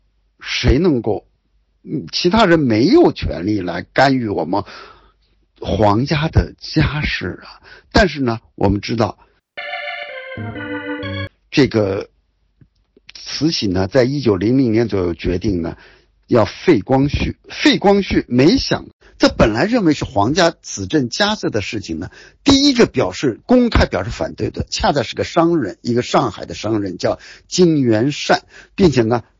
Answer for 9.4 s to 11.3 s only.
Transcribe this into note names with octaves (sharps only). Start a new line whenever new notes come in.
D5 F5 F#5
C5
G#2 A#3
D4 B4
G2 C#5 C#6